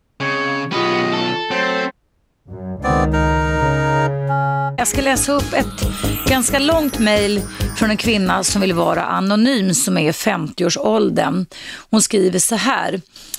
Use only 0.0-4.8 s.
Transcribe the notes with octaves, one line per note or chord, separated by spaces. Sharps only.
C#3 G#3 C4 C#5
B1 B3 C#4 F4 G4 G#4 D#5
A4
F#3 A3 C4 C5
F#2
C#2 D#3 B3 C4 D5
D#4 A#4
C#3
C#4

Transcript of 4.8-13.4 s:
Jag ska läsa upp ett ganska långt mejl från en kvinna som vill vara anonym som är i 50-årsåldern. Hon skriver så här.